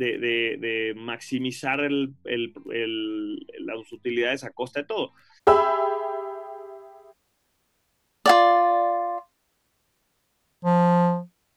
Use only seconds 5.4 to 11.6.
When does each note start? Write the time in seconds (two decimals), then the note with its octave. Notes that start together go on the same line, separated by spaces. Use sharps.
5.47 G4 G#4 E5 B5 E6
8.26 F4 F#4 D5
10.65 F3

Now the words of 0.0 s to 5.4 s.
de, maximizar las utilidades a costa de todo